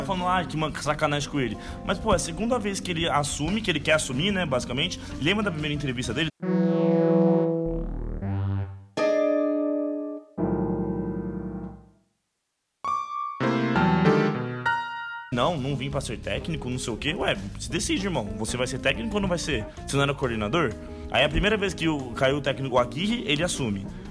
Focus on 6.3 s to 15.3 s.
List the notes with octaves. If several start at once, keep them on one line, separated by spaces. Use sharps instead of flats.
E3 F#3
D#1
G2
D4 G#4 D5 D#5
B1 A2 D#3 F3 G3
C#6 D6
C3 A3 A#3 E4 C5
E2 F#3 G3 G5 A5 F6
D3 D#3 F3 G#3 G4 A4
B2
A#5 F6 F#6 A#6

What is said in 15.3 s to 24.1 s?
Não, não vim pra ser técnico, não sei o quê. Ué, se decide, irmão. Você vai ser técnico ou não vai ser? Você não era coordenador? Aí a primeira vez que o, caiu o técnico Aguirre, ele assume.